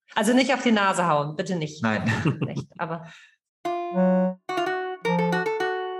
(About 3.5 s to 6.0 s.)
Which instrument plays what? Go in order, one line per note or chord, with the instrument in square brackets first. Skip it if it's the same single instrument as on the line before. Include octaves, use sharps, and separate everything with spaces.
[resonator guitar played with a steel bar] F4
[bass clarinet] F#3
[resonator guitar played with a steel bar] F#4
F4
F#4
[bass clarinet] F3 [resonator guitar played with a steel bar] A#4
[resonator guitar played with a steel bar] A4
F#4
A4
F#4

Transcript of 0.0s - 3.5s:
Also nicht auf die Nase hauen, bitte nicht. Nein. Nicht, aber